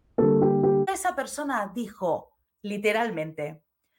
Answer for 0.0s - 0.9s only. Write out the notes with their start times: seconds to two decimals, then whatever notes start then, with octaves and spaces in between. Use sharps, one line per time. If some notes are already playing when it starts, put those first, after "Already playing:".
0.18 D3 G3 A#3 A4
0.42 G4
0.63 G4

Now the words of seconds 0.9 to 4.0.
esa persona dijo literalmente,